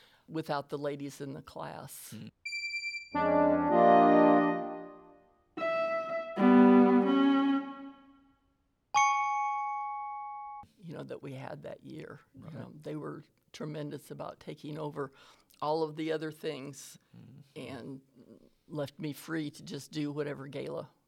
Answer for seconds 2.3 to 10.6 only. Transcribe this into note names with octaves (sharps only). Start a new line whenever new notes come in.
D7
F2 G#3 C#4 D4
F3 A#3 F4 G4 D#5
E5
G3 B3
C#4
G#5 C#6 C#7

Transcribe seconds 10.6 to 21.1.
you know that we had that year you know, they were tremendous about taking over all of the other things and left me free to just do whatever Gayla